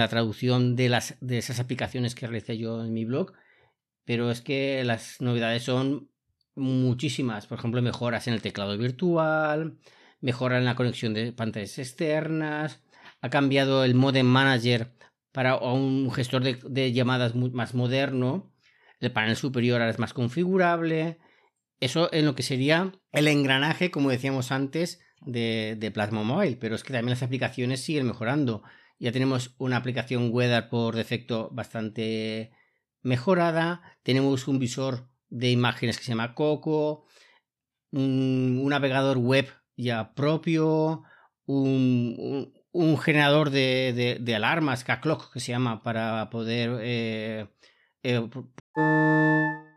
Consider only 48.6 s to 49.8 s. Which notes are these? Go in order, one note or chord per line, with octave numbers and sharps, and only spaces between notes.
D#3 A5